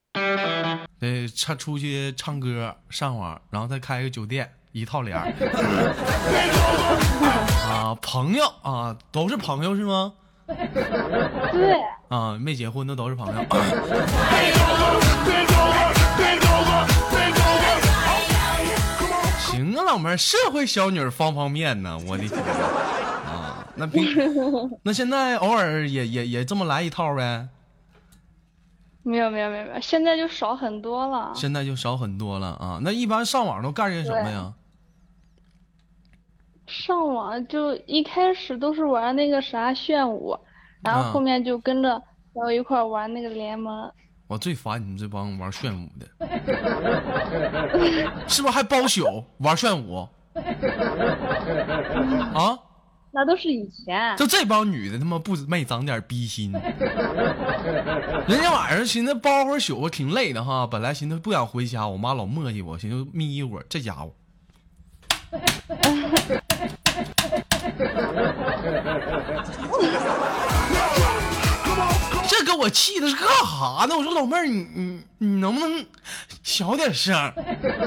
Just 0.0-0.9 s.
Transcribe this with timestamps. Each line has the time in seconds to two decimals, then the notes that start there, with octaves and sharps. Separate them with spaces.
0.16 G3
0.37 G3
0.44 E3
0.64 E3